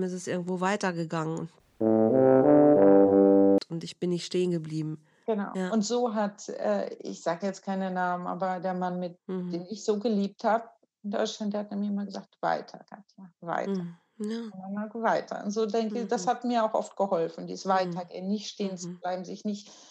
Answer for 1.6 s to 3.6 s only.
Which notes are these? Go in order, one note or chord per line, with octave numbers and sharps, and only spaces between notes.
A2
C3
D3
G2
G2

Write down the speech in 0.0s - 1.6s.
ist es irgendwo weitergegangen und,